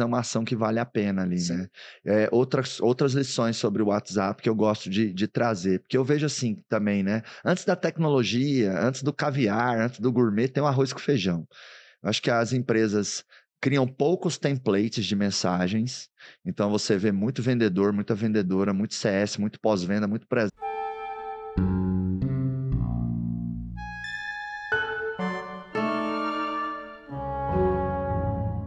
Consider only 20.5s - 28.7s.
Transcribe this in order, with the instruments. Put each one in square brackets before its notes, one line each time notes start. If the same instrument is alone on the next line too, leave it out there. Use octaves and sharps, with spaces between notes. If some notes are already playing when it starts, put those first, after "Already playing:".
[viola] A4 [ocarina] G5
[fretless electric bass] F#2
C3
A#1
[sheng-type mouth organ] G#5
[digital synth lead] A6
[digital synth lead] A4 [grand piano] F#6
[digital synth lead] F#3 [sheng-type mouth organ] D5 C6
[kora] A3 A4 [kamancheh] D#4 F6 [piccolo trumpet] D5
[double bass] C2 C#3 [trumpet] C#4
[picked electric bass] F1 [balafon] E3 F#3 F#4
[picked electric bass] A1 F2 [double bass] G#2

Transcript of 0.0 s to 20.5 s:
uma ação que vale a pena ali, Sim. né? É, outras, outras lições sobre o WhatsApp que eu gosto de, de trazer, porque eu vejo assim também, né? Antes da tecnologia, antes do caviar, antes do gourmet, tem o arroz com feijão. Acho que as empresas criam poucos templates de mensagens. Então você vê muito vendedor, muita vendedora, muito CS, muito pós-venda, muito